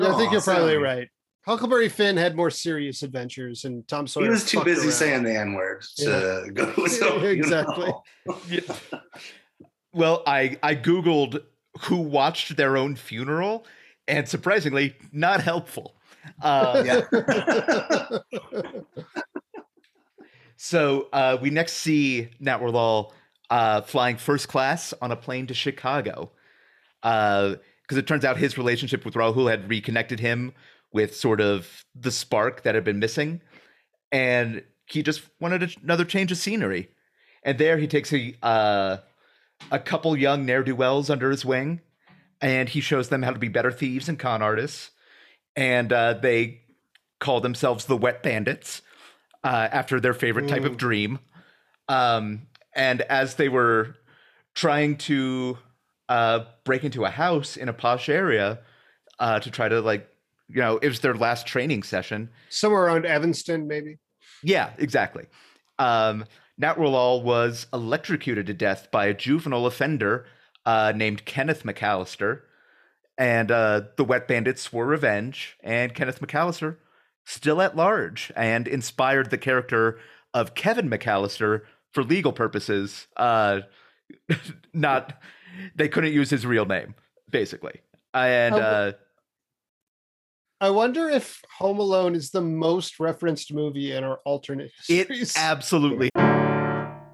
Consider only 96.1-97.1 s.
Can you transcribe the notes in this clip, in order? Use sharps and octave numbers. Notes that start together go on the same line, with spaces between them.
A1 D3 F#3 F4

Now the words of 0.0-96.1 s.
yeah, I think you're probably right. Huckleberry Finn had more serious adventures, and Tom Sawyer. He was too busy around. saying the N word to yeah. go. So, exactly. yeah. Well, I I googled who watched their own funeral, and surprisingly, not helpful. Uh, yeah. so uh, we next see Natwarlal uh, flying first class on a plane to Chicago, because uh, it turns out his relationship with Rahul had reconnected him with sort of the spark that had been missing. And he just wanted another change of scenery. And there he takes a uh, a couple young ne'er do wells under his wing, and he shows them how to be better thieves and con artists. And uh, they call themselves the Wet Bandits uh, after their favorite type of mm. dream. Um, and as they were trying to uh, break into a house in a posh area uh, to try to like you know, it was their last training session. Somewhere around Evanston, maybe. Yeah, exactly. Um, Natwarlal was electrocuted to death by a juvenile offender uh, named Kenneth McAllister. And uh, the Wet Bandits swore revenge, and Kenneth McAllister still at large and inspired the character of Kevin McAllister for legal purposes. Uh, not, they couldn't use his real name, basically. And Oh, uh, I wonder if Home Alone is the most referenced movie in our alternate it absolutely